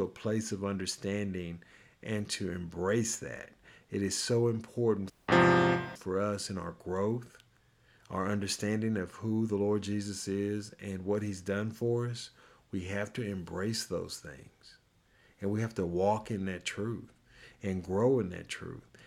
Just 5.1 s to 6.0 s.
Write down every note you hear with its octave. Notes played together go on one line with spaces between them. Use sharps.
E2 G#2 C3 F3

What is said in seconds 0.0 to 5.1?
a place of understanding and to embrace that. It is so important